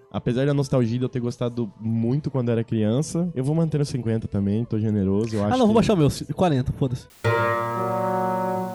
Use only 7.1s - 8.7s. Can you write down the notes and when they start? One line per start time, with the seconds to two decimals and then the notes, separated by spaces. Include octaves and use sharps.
7.25 A#2
7.75 F#3